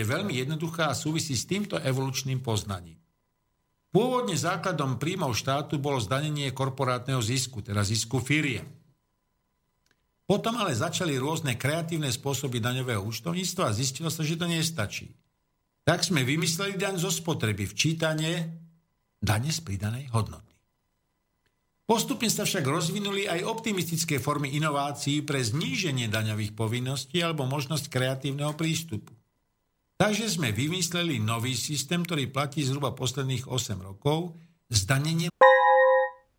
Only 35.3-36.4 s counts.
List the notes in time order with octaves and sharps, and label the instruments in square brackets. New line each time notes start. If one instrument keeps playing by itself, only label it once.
[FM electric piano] C5 G#5 B5 A#6